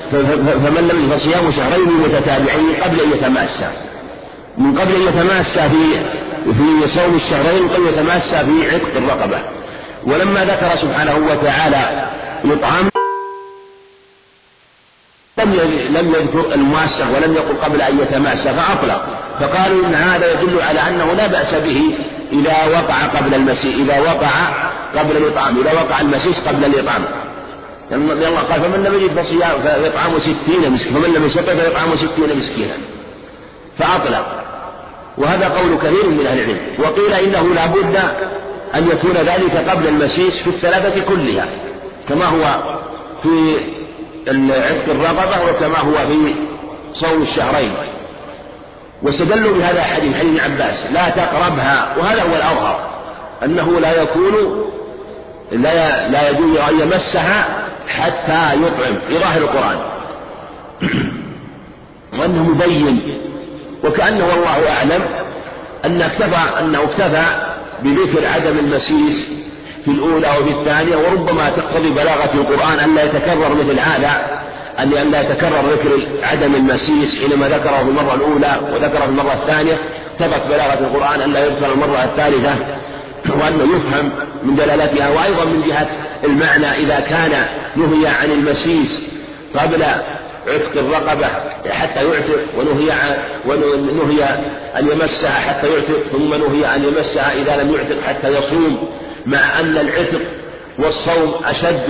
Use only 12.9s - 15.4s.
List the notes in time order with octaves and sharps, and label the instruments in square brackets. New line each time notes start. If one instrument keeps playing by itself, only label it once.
[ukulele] G4 A#4 B5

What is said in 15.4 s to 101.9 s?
لم لم يذكر المواسة ولم يقل قبل أن يتماسى فأطلق. فقالوا إن هذا يدل على أنه لا بأس به إذا وقع قبل المسيح إذا وقع قبل الإطعام إذا وقع المسيس قبل الإطعام. الله قال فمن لم يجد فصيام فيطعم ستين مسكينا فمن لم يستطع فيطعم ستين مسكينا. فأطلق. وهذا قول كثير من أهل العلم. وقيل إنه لا بد أن يكون ذلك قبل المسيس في الثلاثة كلها كما هو في عتق الرقبة وكما هو في صوم الشهرين. واستدلوا بهذا الحديث حديث ابن عباس لا تقربها وهذا هو الأظهر أنه لا يكون لا لا يجوز أن يمسها حتى يطعم في ظاهر القرآن. وأنه مبين وكأنه والله أعلم أن اكتفى أنه اكتفى بذكر عدم المسيس في الأولى وفي الثانية وربما تقتضي بلاغة القرآن أن لا يتكرر مثل هذا أن لا يتكرر ذكر عدم المسيس حينما ذكره في المرة الأولى وذكره في المرة الثانية. ثبت بلاغة القرآن أن لا يذكر المرة الثالثة وأنه يفهم من دلالتها وأيضا من جهة المعنى إذا كان نهي عن المسيس قبل عتق الرقبة حتى يعتق ونهي ونهي أن يمسها حتى يعتق ثم نهي أن يمسها إذا لم يعتق حتى يصوم. مع أن العتق والصوم أشد